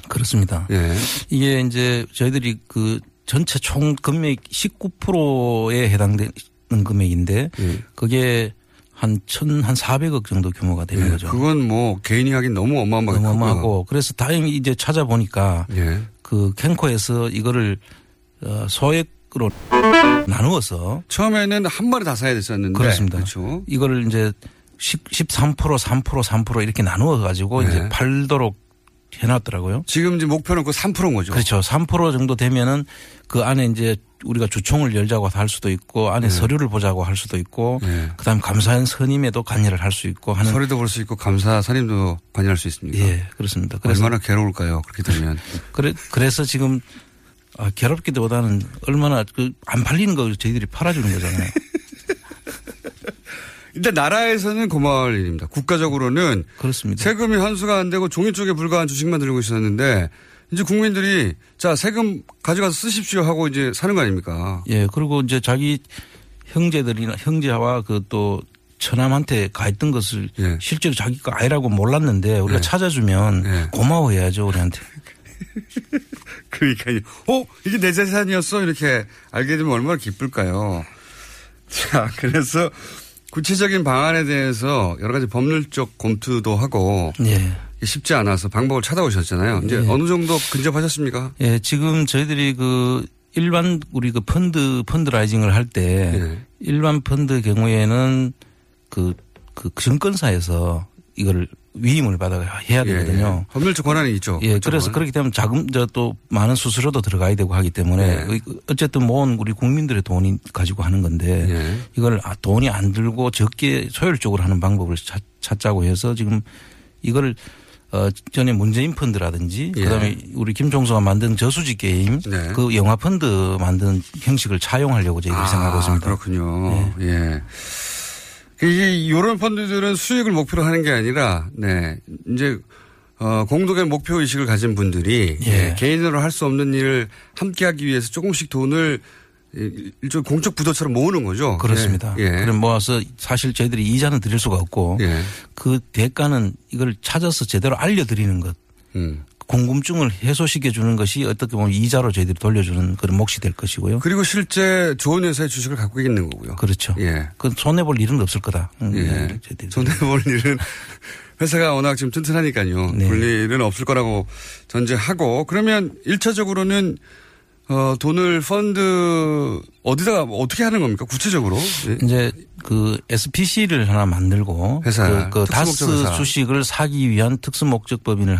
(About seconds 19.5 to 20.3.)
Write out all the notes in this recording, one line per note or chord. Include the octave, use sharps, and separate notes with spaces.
B2 A3
A3
E4
B2 D4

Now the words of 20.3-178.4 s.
나누어서 처음에는 한 마리 다 사야 됐었는데. 그렇습니다. 그렇죠. 이거를 이제 10, 13% 3% 3% 이렇게 나누어 가지고 네. 이제 팔도록 해놨더라고요. 지금 이제 목표는 그 3%인 거죠. 그렇죠. 3% 정도 되면은 그 안에 이제 우리가 주총을 열자고 할 수도 있고 안에 서류를 보자고 할 수도 있고 네. 그다음 감사원 선임에도 관여를 할수 있고 하는 서류도 볼수 있고 감사 선임도 관여할 수 있습니까? 예 그렇습니다. 그래서 얼마나 괴로울까요? 그렇게 되면. 그래 그래서 지금 아, 괴롭기보다는 얼마나 그안 팔리는 걸 저희들이 팔아주는 거잖아요. 일단 나라에서는 고마울 일입니다. 국가적으로는 그렇습니다. 세금이 환수가 안 되고 종이 쪽에 불과한 주식만 들고 있었는데 이제 국민들이 자 세금 가져가서 쓰십시오 하고 이제 사는 거 아닙니까? 예, 그리고 이제 자기 형제들이나 형제와 그또 처남한테 가 있던 것을 예. 실제로 자기 거 아니라고 몰랐는데 우리가 예. 찾아주면 예. 고마워해야죠 우리한테. 그러니까요. 어 이게 내 재산이었어 이렇게 알게 되면 얼마나 기쁠까요? 자 그래서 구체적인 방안에 대해서 여러 가지 법률적 검토도 하고 예. 쉽지 않아서 방법을 찾아오셨잖아요. 이제 예. 어느 정도 근접하셨습니까? 예, 지금 저희들이 그 일반 우리 그 펀드 펀드라이징을 할때 예. 일반 펀드 경우에는 그, 그 증권사에서 이걸 위임을 받아 해야 되거든요. 예. 법률적 권한이 있죠. 예, 그쪽은. 그래서 그렇기 때문에 자금, 저또 많은 수수료도 들어가야 되고 하기 때문에 네. 어쨌든 모은 우리 국민들의 돈이 가지고 하는 건데 예. 이걸 아, 돈이 안 들고 적게 소율적으로 하는 방법을 찾, 찾자고 해서 지금 이걸 어, 전에 문재인 펀드라든지 예. 그다음에 우리 김종수가 만든 저수지 게임 네. 그 영화 펀드 만든 형식을 차용하려고 저희들이 아, 생각하고 있습니다. 그렇군요. 예. 이게 이런 펀드들은 수익을 목표로 하는 게 아니라, 네, 이제 어, 공동의 목표 의식을 가진 분들이 예. 예, 개인으로 할수 없는 일을 함께 하기 위해서 조금씩 돈을 일- 일종의 공적 부도처럼 모으는 거죠. 그렇습니다. 예. 예. 그럼 모아서 사실 저희들이 이자는 드릴 수가 없고 예. 그 대가는 이걸 찾아서 제대로 알려드리는 것. 음. 궁금증을 해소시켜 주는 것이 어떻게 보면 이자로 저희들이 돌려주는 그런 몫이 될 것이고요. 그리고 실제 좋은 회사의 주식을 갖고 있는 거고요. 그렇죠. 예. 그 손해볼 일은 없을 거다. 음, 예. 손해볼 일은 회사가 워낙 지금 튼튼하니까요. 네. 볼 일은 없을 거라고 전제하고 그러면 1차적으로는 어, 돈을 펀드 어디다가 어떻게 하는 겁니까? 구체적으로? 예. 이제 그 SPC를 하나 만들고 회사, 그, 그 다스 회사. 주식을 사기 위한 특수목적법인을